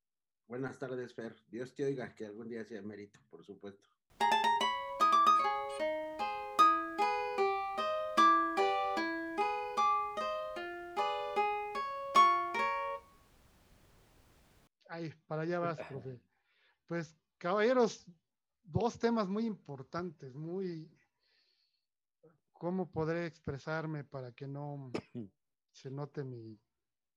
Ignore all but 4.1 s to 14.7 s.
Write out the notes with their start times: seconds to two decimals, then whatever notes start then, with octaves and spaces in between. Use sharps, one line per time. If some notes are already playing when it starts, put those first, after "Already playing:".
4.20 G#4 A#5
4.32 A5
4.44 A#5
4.60 C#5 B5
5.00 E4 D#6
5.12 D6
5.27 D#6
5.39 G#4 C#5
5.79 D#4
6.19 G#4 C5
6.59 E4 D#6
6.98 G#4 B4
7.38 G4
7.78 C5 D#5
8.17 E4 D6
8.57 G4 B4 D5
8.97 E4
9.38 G#4 B4
9.77 G#4 D6
10.17 C5 D#5
10.56 F4
10.97 G#4 B4 D5
11.36 G#4
11.75 C#5
12.15 F4 C#6
12.54 A#4 C#5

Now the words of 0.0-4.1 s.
Buenas tardes, Fer. Dios te oiga, que algún día sea emérito, por supuesto.